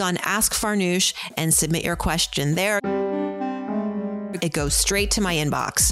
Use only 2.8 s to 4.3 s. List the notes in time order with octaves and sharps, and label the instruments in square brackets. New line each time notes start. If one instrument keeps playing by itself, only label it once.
[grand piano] G3 [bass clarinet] C4
[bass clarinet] D4
C4
[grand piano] G#3 [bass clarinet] A3
[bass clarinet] G3